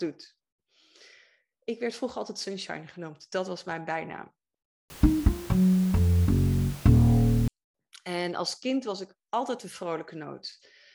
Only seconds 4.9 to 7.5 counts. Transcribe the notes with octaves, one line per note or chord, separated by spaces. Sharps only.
D#4
F4
F#3
F2
F#1
D#1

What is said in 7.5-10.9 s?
En als kind was ik altijd een vrolijke noot.